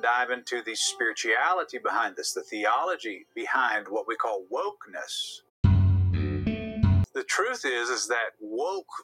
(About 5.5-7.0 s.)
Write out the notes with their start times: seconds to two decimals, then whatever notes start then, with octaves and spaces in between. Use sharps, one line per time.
5.64 F#2
6.13 D2
6.47 A3
6.83 F#2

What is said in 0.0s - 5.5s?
dive into the spirituality behind this, the theology behind what we call wokeness.